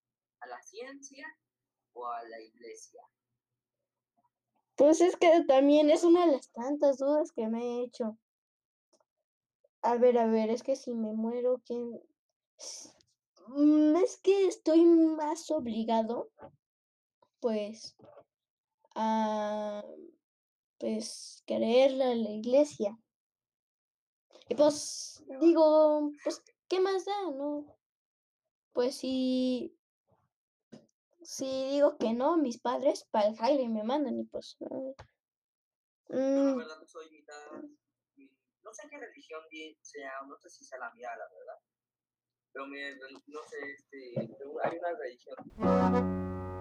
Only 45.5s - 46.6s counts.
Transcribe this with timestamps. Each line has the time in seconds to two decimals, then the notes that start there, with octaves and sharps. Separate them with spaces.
45.59 A3
45.62 F#2 F#3 B3
45.81 F#2
45.91 B3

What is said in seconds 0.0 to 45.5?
¿A la ciencia o a la iglesia? Pues es que también es una de las tantas dudas que me he hecho. A ver, a ver, es que si me muero, ¿quién? Mm, es que estoy más obligado, pues, a, pues, creerle a la iglesia. Y pues digo, pues, ¿qué más da? No. Pues si, si digo que no, mis padres para el Jaime me mandan y pues... No. la mm. verdad, soy mitad... No sé qué religión sea, no sé si sea la mía, la verdad. Pero no sé, este, hay una religión